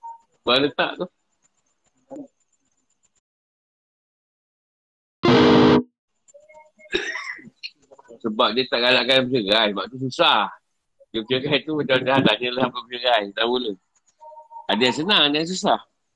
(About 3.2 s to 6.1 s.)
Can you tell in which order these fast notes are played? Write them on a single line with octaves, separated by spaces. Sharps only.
F4 B3 A#4 G#4 D#4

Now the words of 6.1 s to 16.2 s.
Sebab dia tak galakkan bercerai. Sebab tu susah. Dia bercerai tu macam dah tanya lah apa bercerai. Tak boleh. Ada yang senang, ada yang susah.